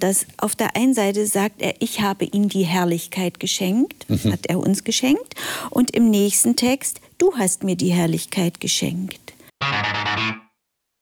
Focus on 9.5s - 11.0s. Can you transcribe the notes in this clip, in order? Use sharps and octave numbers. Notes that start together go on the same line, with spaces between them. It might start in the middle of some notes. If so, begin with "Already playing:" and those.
C#3
G#2
G#2
G#2
G#2
A2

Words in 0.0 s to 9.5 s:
dass auf der einen Seite sagt er, ich habe ihm die Herrlichkeit geschenkt, mhm. hat er uns geschenkt, und im nächsten Text, du hast mir die Herrlichkeit geschenkt.